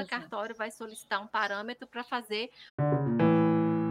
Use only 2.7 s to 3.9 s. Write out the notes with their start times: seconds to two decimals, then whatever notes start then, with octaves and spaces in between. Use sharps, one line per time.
2.79 D3
2.92 C#3
3.06 A#2
3.19 A2 E3